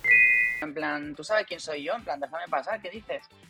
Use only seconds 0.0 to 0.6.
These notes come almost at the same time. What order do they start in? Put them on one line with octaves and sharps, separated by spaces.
C7 B6 D#7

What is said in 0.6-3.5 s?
En plan, ¿tú sabes quién soy yo? En plan, déjame pasar, ¿qué dices?